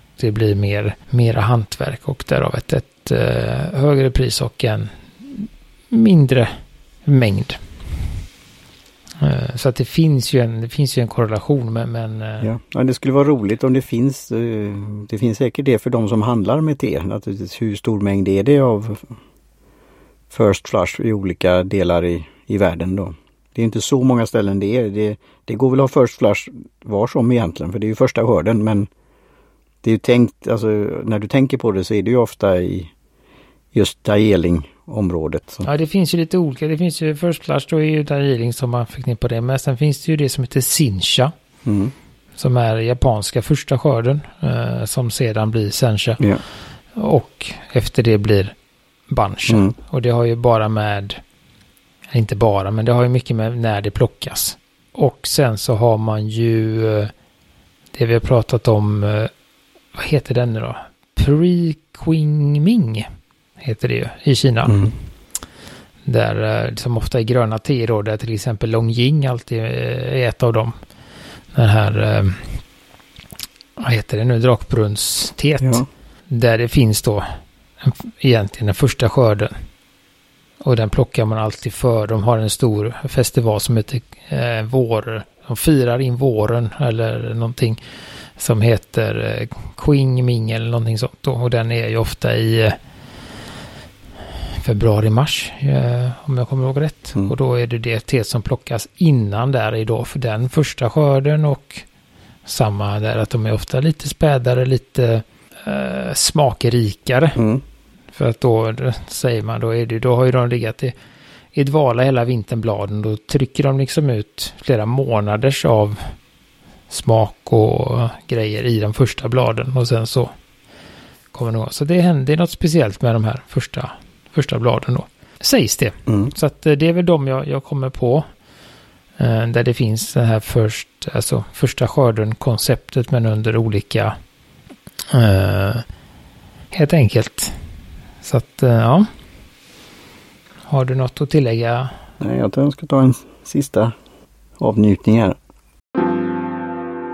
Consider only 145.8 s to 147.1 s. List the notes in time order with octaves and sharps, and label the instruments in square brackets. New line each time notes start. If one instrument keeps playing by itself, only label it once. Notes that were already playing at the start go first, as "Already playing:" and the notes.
[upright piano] G2 F3 C4